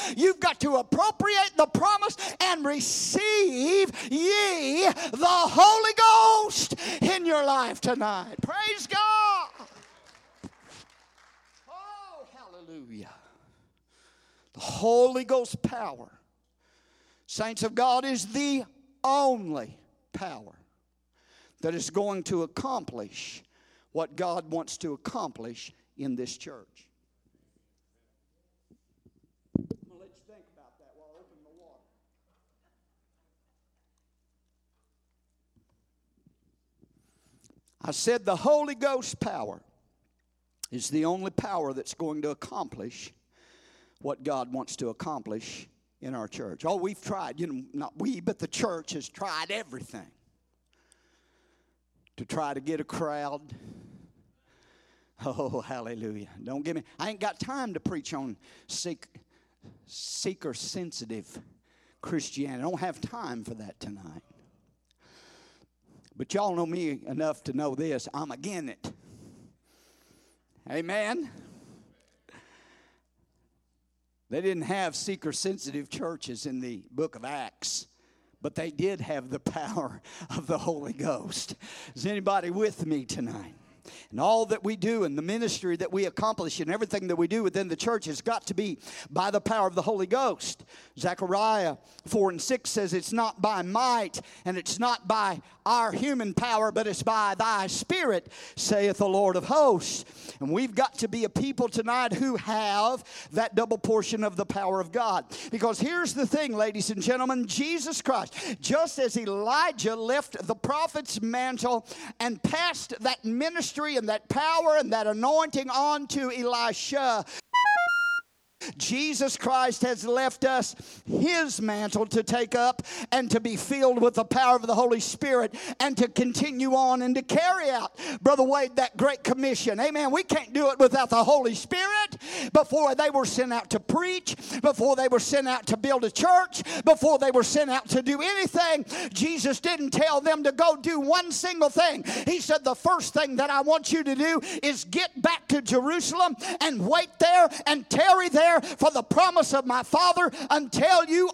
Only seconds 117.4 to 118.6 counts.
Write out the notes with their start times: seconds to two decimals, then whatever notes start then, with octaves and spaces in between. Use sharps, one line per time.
117.54 B5
117.65 G#5
117.76 F5
117.88 F6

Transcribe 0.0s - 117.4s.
You've got to appropriate the promise and receive ye the Holy Ghost in your life tonight. Praise God. Oh, hallelujah. The Holy Ghost power, saints of God, is the only power that is going to accomplish what God wants to accomplish in this church. I'm going to let you think about that while I open the water. I said the Holy Ghost power is the only power that's going to accomplish what God wants to accomplish in our church. Oh, we've tried, you know, not we, but the church has tried everything to try to get a crowd. Oh, hallelujah. Don't give me, I ain't got time to preach on seek, seeker sensitive Christianity. I don't have time for that tonight. But y'all know me enough to know this I'm again it. Amen. They didn't have seeker sensitive churches in the book of Acts, but they did have the power of the Holy Ghost. Is anybody with me tonight? And all that we do and the ministry that we accomplish and everything that we do within the church has got to be by the power of the Holy Ghost. Zechariah 4 and 6 says, It's not by might and it's not by our human power, but it's by thy spirit, saith the Lord of hosts. And we've got to be a people tonight who have that double portion of the power of God. Because here's the thing, ladies and gentlemen Jesus Christ, just as Elijah left the prophet's mantle and passed that ministry and that power and that anointing onto Elisha,